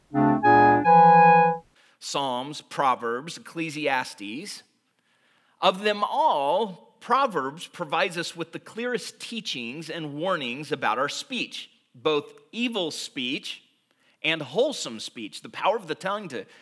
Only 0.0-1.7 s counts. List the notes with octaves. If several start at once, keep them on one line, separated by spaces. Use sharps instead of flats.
D2 C#3 A3 C4 D4
C#2 A#2 B3 D4 G#4 G#5
E3 F3 B4 G#5